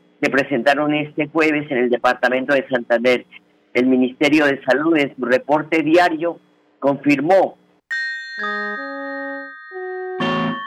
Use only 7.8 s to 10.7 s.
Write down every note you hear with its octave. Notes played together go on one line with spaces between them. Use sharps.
G6 A#6
G#3 D#6 G#6
C#4
F#4
E2 A2 C#5 C#6 A6 G7